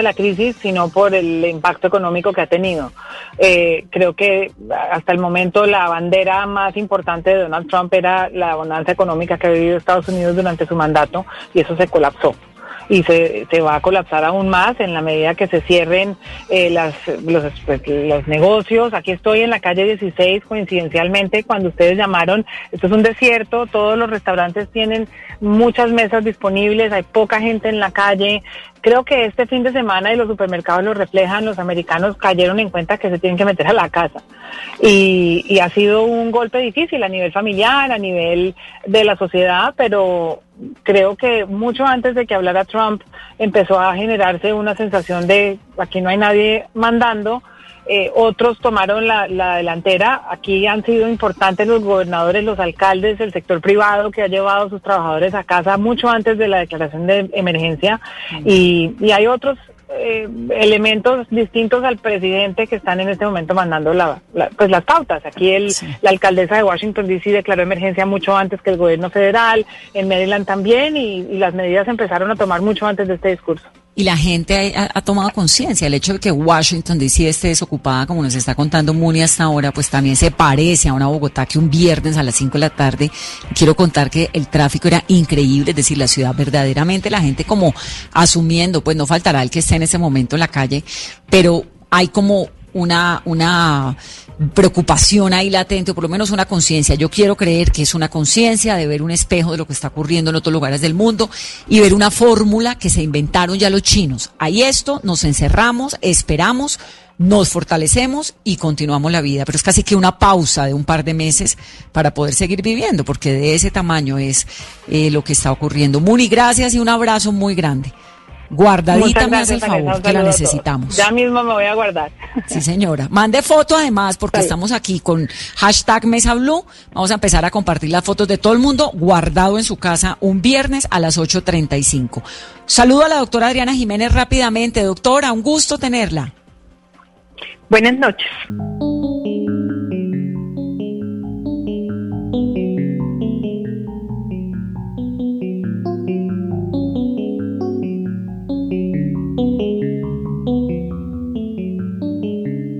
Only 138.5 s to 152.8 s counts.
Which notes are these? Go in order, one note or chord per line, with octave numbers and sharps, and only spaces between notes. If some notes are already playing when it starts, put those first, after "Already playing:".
Already playing: G#2 G#3
G#1
D4
C#4
G#3
G#2
G#2
F#3
C#3
C#2
C#4
G#3
G#2
A1
D4
G#3
G#2
A1
B3
F#3
C#3
C#2
A3
G#3
B2
B1
B1
F#3
A2
B1
B3
B3
F#3
A2
F4
F#3
G#2
G#1
C#4
B3
G#3
G#2
F#4
F#3
A2
A1
C#4
F#3
D3
D2
B3
G#3
C#3
D2
D2
B3
F3
F2
F2
A3
F#3
G#2
D4
G#3
C#3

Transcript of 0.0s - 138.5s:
la crisis, sino por el impacto económico que ha tenido. Eh, creo que hasta el momento la bandera más importante de Donald Trump era la bonanza económica que ha vivido Estados Unidos durante su mandato y eso se colapsó y se, se va a colapsar aún más en la medida que se cierren eh, las, los, pues, los negocios. Aquí estoy en la calle 16, coincidencialmente, cuando ustedes llamaron, esto es un desierto, todos los restaurantes tienen muchas mesas disponibles, hay poca gente en la calle, Creo que este fin de semana y los supermercados lo reflejan, los americanos cayeron en cuenta que se tienen que meter a la casa. Y, y ha sido un golpe difícil a nivel familiar, a nivel de la sociedad, pero creo que mucho antes de que hablara Trump empezó a generarse una sensación de aquí no hay nadie mandando eh, otros tomaron la, delantera. Aquí han sido importantes los gobernadores, los alcaldes, el sector privado que ha llevado a sus trabajadores a casa mucho antes de la declaración de emergencia. Y, hay otros eh, elementos distintos al presidente que están en este momento mandando la, pues las pautas. Aquí el, la alcaldesa de Washington D.C. declaró emergencia mucho antes que el gobierno federal, en Maryland también, y las medidas empezaron a tomar mucho antes de este discurso y la gente ha, tomado conciencia. El hecho de que Washington DC esté desocupada, como nos está contando Muni hasta ahora, pues también se parece a una Bogotá que un viernes a las 5 de la tarde, quiero contar que el tráfico era increíble, es decir, la ciudad verdaderamente, la gente como asumiendo, pues no faltará el que esté en ese momento en la calle, pero hay como una, una preocupación ahí latente, o por lo menos una conciencia. Yo quiero creer que es una conciencia de ver un espejo de lo que está ocurriendo en otros lugares del mundo y ver una fórmula que se inventaron ya los chinos. Hay esto, nos encerramos, esperamos, nos fortalecemos y continuamos la vida. Pero es casi que una pausa de un par de meses para poder seguir viviendo, porque de ese tamaño es eh, lo que está ocurriendo. Muni, gracias y un abrazo muy grande. Guardadita me hace el favor, que la necesitamos. Ya mismo me voy a guardar. Sí, señora. Mande foto además, porque estamos aquí con hashtag Mesa Blue. Vamos a empezar a compartir las fotos de todo el mundo guardado en su casa un viernes a las 8.35. Saludo a la doctora Adriana Jiménez rápidamente. Doctora, un gusto tenerla. Buenas noches.